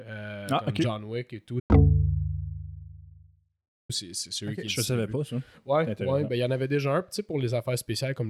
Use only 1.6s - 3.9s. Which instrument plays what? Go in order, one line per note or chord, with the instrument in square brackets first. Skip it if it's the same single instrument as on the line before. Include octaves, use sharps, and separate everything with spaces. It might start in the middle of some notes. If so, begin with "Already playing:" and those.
[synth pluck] C#2 F#2 D3